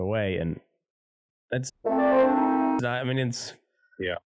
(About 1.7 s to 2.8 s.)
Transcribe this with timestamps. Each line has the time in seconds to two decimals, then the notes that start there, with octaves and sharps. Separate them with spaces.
1.84 A#2 A3 C4
1.97 D5
2.10 C5
2.23 D4
2.37 D#4